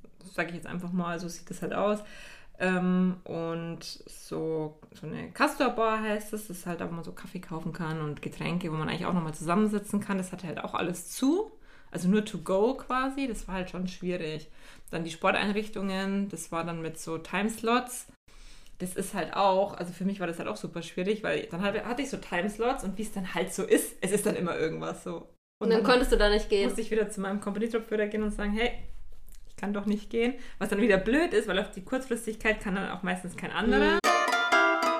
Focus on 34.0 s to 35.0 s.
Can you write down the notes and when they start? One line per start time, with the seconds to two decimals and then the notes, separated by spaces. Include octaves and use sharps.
34.04 F4 F#4 D5 D#5
34.28 F5 B5
34.52 E4 G4 F5
34.82 E4 D#6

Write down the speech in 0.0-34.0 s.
sage ich jetzt einfach mal, so sieht das halt aus. Ähm, und so, so eine Castor-Bar heißt es, das ist halt, wo man so Kaffee kaufen kann und Getränke, wo man eigentlich auch nochmal zusammensitzen kann. Das hat halt auch alles zu. Also nur to go quasi, das war halt schon schwierig. Dann die Sporteinrichtungen, das war dann mit so Timeslots das ist halt auch, also für mich war das halt auch super schwierig, weil dann hatte ich so Timeslots und wie es dann halt so ist, es ist dann immer irgendwas so. Und, und dann, dann, konntest du da nicht gehen. Musste ich wieder zu meinem Company Drop Führer gehen und sagen, hey, ich kann doch nicht gehen. Was dann wieder blöd ist, weil auf die Kurzfristigkeit kann dann auch meistens kein anderer